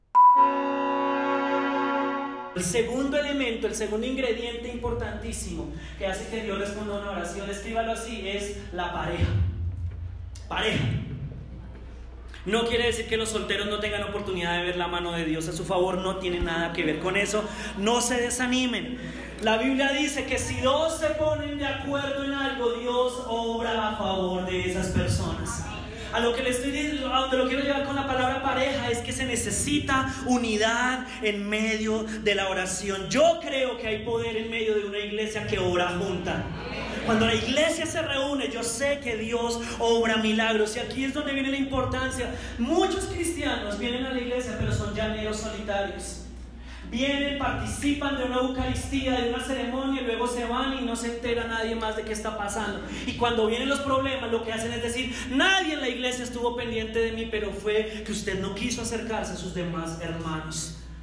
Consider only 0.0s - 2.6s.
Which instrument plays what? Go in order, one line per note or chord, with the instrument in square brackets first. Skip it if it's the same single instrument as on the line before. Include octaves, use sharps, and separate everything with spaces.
[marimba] B5
[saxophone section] B2 C#4